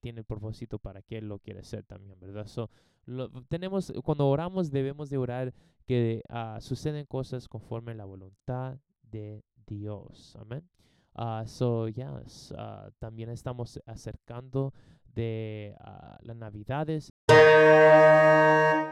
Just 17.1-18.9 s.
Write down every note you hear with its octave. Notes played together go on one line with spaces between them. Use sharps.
D#3 D#4 C#5 D#5